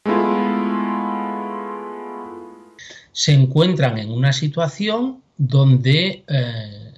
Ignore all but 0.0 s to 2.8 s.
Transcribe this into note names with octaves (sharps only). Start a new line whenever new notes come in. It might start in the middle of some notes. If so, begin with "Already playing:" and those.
G#3 A3 B3 E4 F4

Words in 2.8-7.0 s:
se encuentran en una situación donde eh,